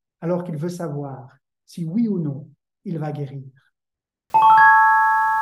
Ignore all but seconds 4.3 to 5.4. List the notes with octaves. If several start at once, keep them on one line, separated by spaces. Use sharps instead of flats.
A5
C#6
E6
G#6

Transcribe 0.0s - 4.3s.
alors qu'il veut savoir si oui ou non il va guérir.